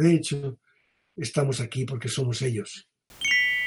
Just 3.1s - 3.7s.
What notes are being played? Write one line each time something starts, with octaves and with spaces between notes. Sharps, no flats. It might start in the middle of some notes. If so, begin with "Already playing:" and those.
B6 C#7 F7 G7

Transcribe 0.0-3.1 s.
De hecho, estamos aquí porque somos ellos.